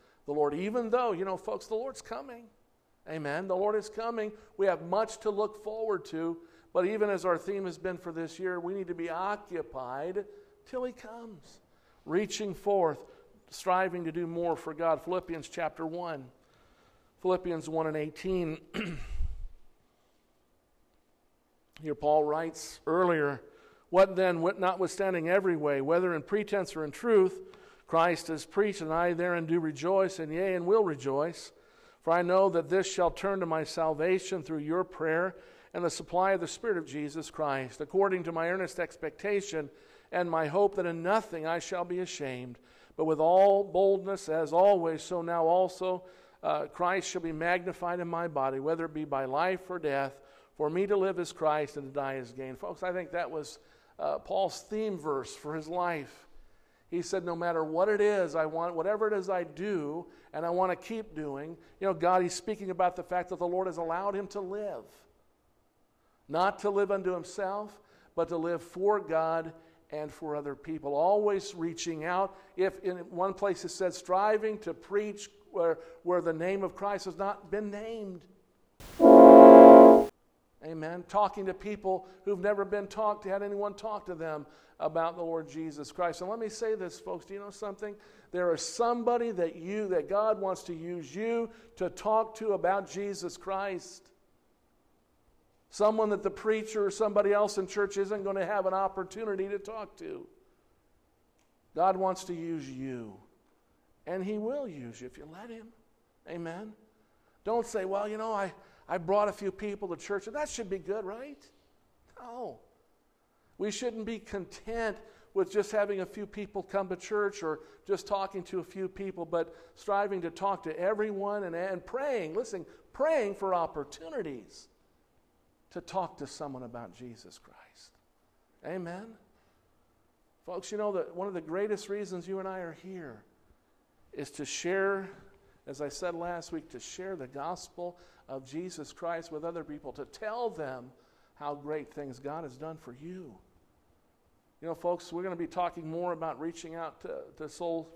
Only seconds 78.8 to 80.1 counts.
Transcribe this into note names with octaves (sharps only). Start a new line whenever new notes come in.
A#3 C#4 E4 F4 G#4 C5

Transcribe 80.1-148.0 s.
Amen. Talking to people who've never been talked to, had anyone talk to them about the Lord Jesus Christ. And let me say this, folks. Do you know something? There is somebody that you, that God wants to use you to talk to about Jesus Christ. Someone that the preacher or somebody else in church isn't going to have an opportunity to talk to. God wants to use you, and He will use you if you let Him. Amen. Don't say, well, you know, I, I brought a few people to church, and that should be good, right? No. We shouldn't be content with just having a few people come to church or just talking to a few people, but striving to talk to everyone and, and praying, listen, praying for opportunities to talk to someone about Jesus Christ. Amen. Folks, you know that one of the greatest reasons you and I are here is to share, as I said last week, to share the gospel of Jesus Christ with other people, to tell them how great things God has done for you. You know, folks, we're going to be talking more about reaching out to, to souls